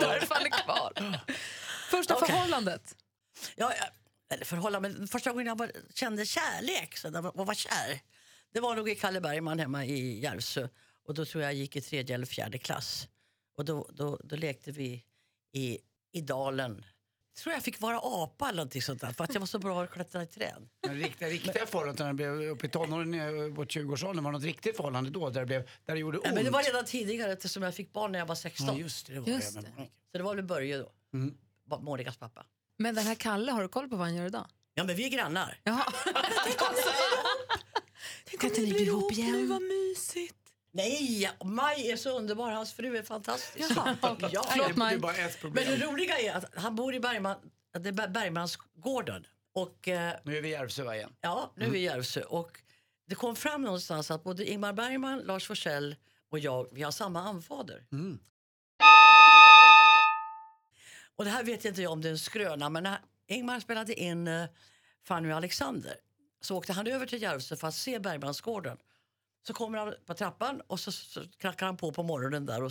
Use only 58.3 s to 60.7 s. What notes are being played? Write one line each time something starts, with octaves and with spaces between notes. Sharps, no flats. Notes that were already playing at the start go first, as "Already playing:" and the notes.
A5 D#6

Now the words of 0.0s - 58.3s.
Är kvar. Första Okej. förhållandet? Ja, ja, eller förhållande, men första gången jag var, kände kärlek så och var kär, det var nog i Kalle Bergman hemma i Järvsö. Och då tror jag jag gick i tredje eller fjärde klass. Och då, då, då lekte vi i, i dalen. Jag tror jag fick vara apa eller någonting sånt där, för att jag var så bra att klättra i träd. Men riktiga, riktiga förhållanden blev uppe i tonåren, eh, på 20-årsåldern, var det något riktigt förhållande då där det, blev, där det gjorde ont? Nej, men det var redan tidigare eftersom jag fick barn när jag var 16. Ja, just det. det var Just det. det. Så det var väl Börje då, mm. Monikas pappa. Men den här Kalle, har du koll på vad han gör idag? Ja men vi är grannar. Jaha. Om ni blir ihop igen. Gud vad mysigt. Nej, Maj är så underbar. Hans fru är fantastisk. ja, Förlåt, Maj. Det är bara ett problem. Men det roliga är att han bor i Bergman, det är Ber- Bergmansgården. Och eh, Nu är vi i Järvsö igen. ja, nu är vi i Järvsö. Och det kom fram någonstans att både Ingmar Bergman, Lars Forssell och jag, vi har samma anfader.